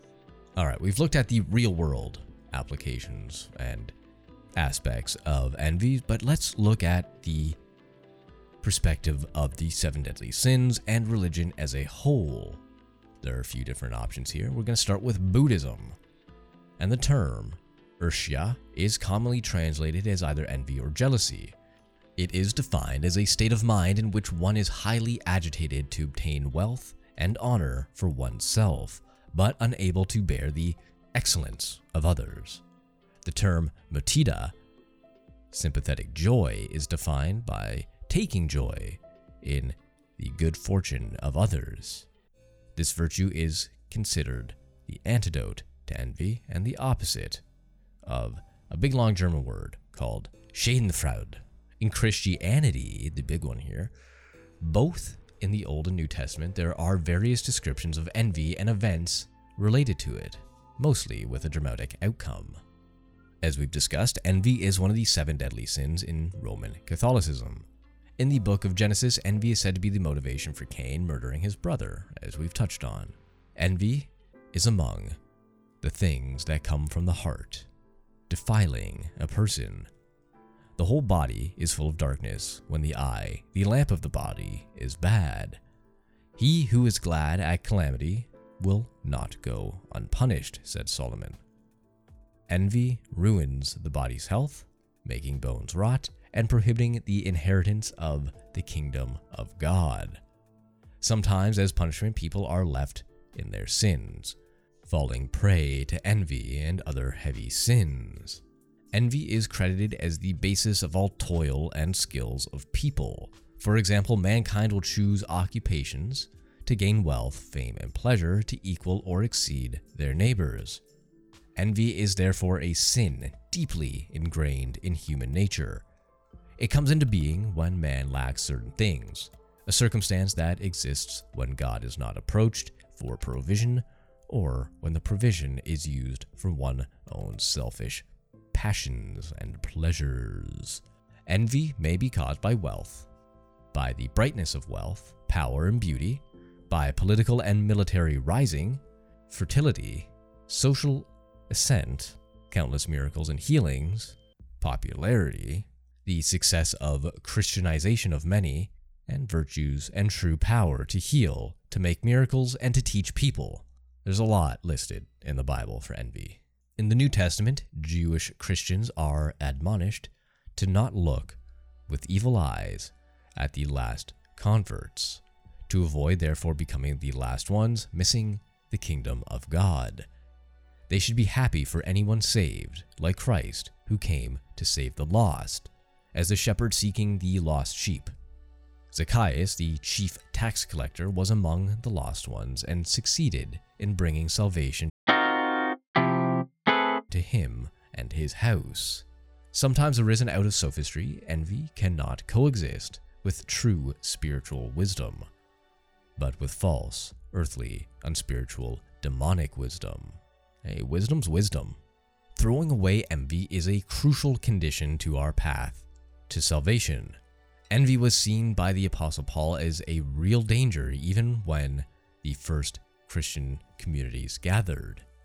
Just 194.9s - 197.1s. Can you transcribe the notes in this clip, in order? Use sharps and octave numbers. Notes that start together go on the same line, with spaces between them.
C4 D#4 F4 F#4 A#4
C3 F3 E4 G4
A3 C4 G#4 A4 B4